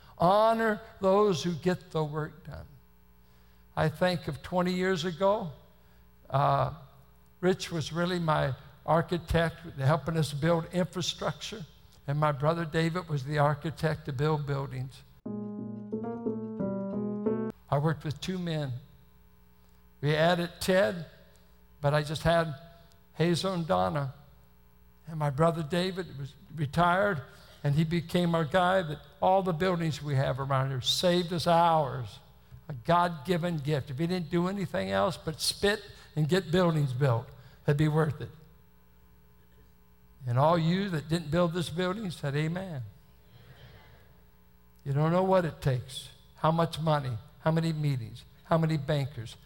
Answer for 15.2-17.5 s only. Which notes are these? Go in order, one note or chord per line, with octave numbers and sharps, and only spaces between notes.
A#2 G#3
A#2
A#2 A3
A#3
A#3
A#2 A3
B2 G3
B2 G#3
B2 A3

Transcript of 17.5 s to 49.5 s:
I worked with two men. We added Ted, but I just had Hazel and Donna. And my brother David was retired, and he became our guy that all the buildings we have around here saved us hours. A God given gift. If he didn't do anything else but spit and get buildings built. That'd be worth it. And all you that didn't build this building said, Amen. You don't know what it takes, how much money, how many meetings, how many bankers,